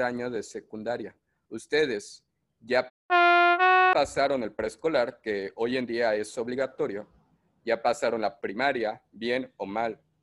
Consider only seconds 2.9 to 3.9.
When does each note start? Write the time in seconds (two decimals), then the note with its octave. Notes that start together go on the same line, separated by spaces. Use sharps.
3.11 F4
3.59 F#4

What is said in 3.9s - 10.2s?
pasaron el preescolar, que hoy en día es obligatorio, ya pasaron la primaria, bien o mal,